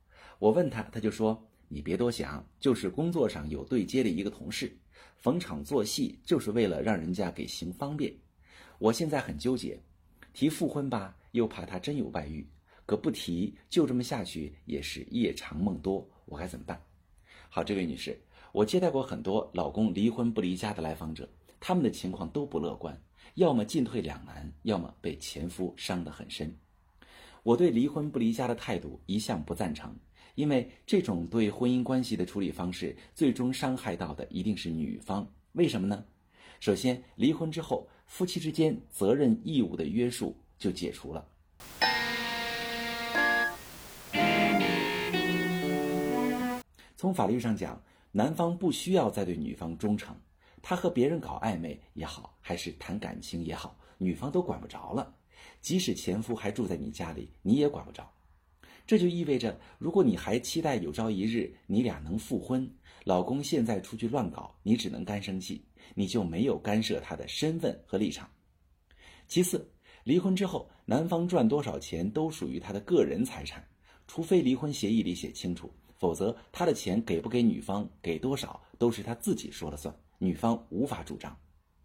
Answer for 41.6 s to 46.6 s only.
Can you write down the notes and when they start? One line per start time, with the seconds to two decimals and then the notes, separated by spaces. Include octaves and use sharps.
41.82 A#3 B4 G5 A5 A#6
43.15 D4 F4 G#6
44.16 G1 E3 G#3 D4 F5
44.61 F3 G#4 A#4
45.14 D#2 F#4
45.62 D3
46.09 B3